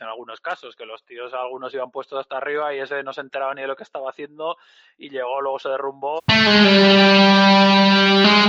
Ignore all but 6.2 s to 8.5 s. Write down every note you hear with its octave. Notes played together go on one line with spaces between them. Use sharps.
A3
G#3
G3
G#3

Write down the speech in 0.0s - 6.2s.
en algunos casos, que los tíos algunos iban puestos hasta arriba y ese no se enteraba ni de lo que estaba haciendo y llegó, luego se derrumbó.